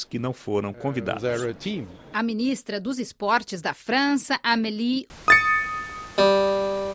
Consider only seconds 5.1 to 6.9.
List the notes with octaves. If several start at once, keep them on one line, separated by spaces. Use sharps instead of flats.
D#6 A6 C#7
G3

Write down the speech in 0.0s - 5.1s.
que não foram convidados. A ministra dos Esportes da França, Amélie